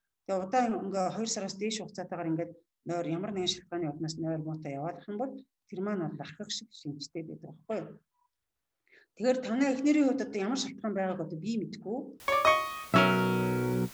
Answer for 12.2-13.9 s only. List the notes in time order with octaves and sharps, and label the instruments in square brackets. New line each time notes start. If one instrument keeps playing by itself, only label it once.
[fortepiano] C#5 D5
D#5 C#6
[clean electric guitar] B1 F#3 A#4 [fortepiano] C#4 E5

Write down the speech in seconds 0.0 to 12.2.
Тэгээ удаан ингээ 2 сараас дээш хугацаатаагаар ингээд нойр ямар нэгэн шалтгааны улмаас нойр мотой яваад ах юм бол тэр маань бол ахих шиг шинжтэй байдаг байхгүй юу? Тэгэхээр танай эхнэрийн хувьд одоо ямар шалтгаан байгааг одоо би мэдэхгүй.